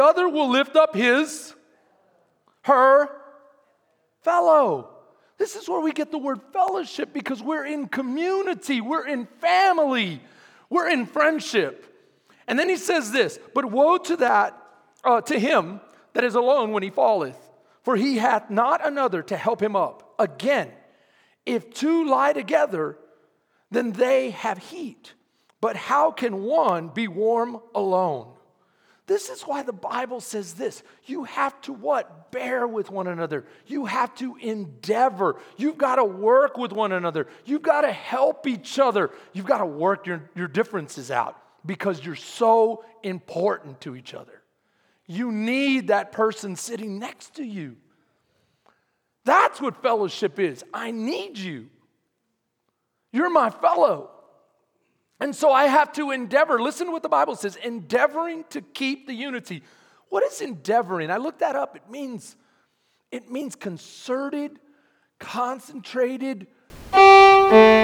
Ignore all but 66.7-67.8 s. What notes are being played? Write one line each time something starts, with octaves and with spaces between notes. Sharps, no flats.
G4
A3